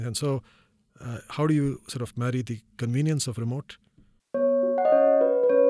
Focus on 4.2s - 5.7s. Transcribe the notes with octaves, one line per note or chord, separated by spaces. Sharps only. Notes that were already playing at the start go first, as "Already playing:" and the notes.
B3 C#5
F#4
F#5
D#5
C#4 C#5
F#4 B4
B4
C#4 C#5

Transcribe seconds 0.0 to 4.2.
And so, uh, how do you sort of marry the convenience of remote